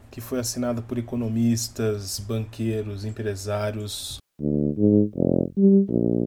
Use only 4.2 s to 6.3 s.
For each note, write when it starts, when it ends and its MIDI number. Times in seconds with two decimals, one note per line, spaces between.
4.40 4.70 38
4.77 5.01 44
5.16 5.42 29
5.58 5.80 55
5.88 6.24 34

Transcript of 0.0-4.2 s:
que foi assinada por economistas, banqueiros, empresários,